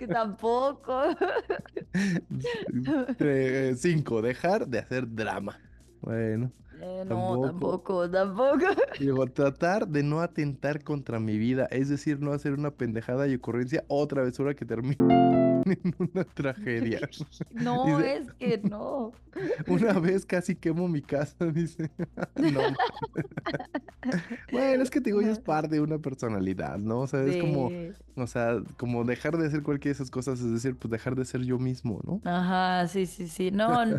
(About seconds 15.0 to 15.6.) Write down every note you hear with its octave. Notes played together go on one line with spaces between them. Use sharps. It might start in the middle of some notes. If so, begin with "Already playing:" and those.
Already playing: C3 F3 A3 C4
F5
E5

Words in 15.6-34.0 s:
en una tragedia. no, es que no. Una vez casi quemo mi casa, dice. no. bueno, es que te digo, ya es parte de una personalidad, ¿no? O sea, es como, o sea, como dejar de hacer cualquiera de esas cosas, es decir, pues dejar de ser yo mismo, ¿no? Ajá, sí, sí, sí. No,